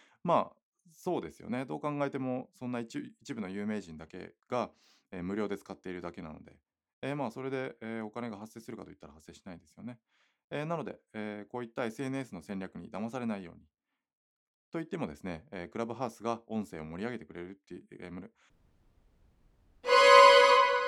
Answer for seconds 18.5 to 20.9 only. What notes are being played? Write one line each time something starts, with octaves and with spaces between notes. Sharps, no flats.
B4 C#5 B5 C6 D#6 F#6